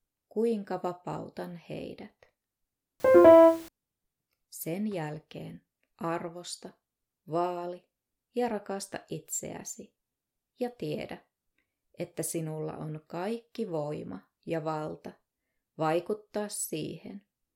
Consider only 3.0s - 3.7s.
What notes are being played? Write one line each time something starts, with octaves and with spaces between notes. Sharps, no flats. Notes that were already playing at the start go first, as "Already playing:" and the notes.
C5
F4
E4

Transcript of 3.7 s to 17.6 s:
Sen jälkeen arvosta, vaali ja rakasta itseäsi ja tiedä, että sinulla on kaikki voima ja valta vaikuttaa siihen,